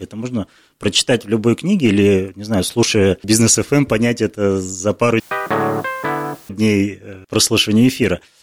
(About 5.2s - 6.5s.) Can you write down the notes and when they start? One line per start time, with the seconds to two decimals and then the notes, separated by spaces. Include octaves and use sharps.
5.31 G4 B4 D#5
5.51 A2 D3 F#3 G#3
5.84 C5
6.04 D3 B3 E4